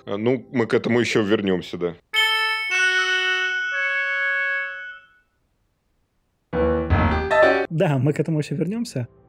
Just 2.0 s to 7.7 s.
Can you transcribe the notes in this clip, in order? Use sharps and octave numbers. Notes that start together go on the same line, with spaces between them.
A4 C#7 G7
F#4 F#6 E7
E6
C#5
D#2 E3
F1 D#2
G4
D#5 E5 A5 E6 A6
C#4 F#4 G4 D5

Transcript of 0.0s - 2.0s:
Ну, мы к этому еще вернемся, да.